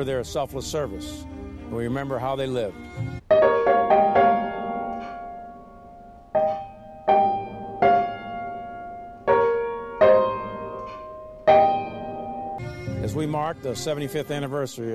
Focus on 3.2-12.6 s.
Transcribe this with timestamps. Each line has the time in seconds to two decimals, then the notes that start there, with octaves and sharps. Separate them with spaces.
3.31 D#5
3.42 A#4 C#5
3.66 C#5 F5
3.90 D#5 G5
4.15 C#5 F5
6.35 D#5 G5
7.08 D#5 G5
7.82 C#5 F5
9.28 A#4 C#5
10.01 C5 D#5
11.47 D#5 G5